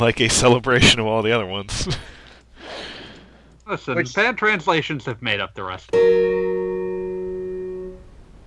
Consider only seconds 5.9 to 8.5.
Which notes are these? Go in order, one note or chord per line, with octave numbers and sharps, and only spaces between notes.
F#3 A#4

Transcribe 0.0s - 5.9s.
like a celebration of all the other ones. Listen, Which- bad translations have made up the rest.